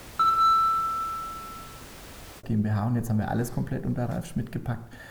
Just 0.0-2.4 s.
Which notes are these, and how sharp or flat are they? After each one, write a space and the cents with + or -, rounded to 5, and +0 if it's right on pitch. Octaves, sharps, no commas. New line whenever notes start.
E6 +10